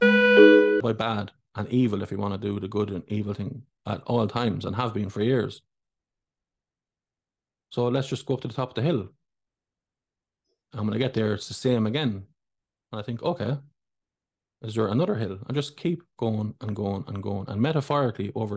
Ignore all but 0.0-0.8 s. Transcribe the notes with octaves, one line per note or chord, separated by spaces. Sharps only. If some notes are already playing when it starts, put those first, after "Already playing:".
G#3 B4
D#4 G#4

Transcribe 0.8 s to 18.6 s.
by bad and evil if you want to do the good and evil thing at all times and have been for years. So let's just go up to the top of the hill. And when I get there, it's the same again. And I think, okay, is there another hill? And just keep going and going and going. And metaphorically, over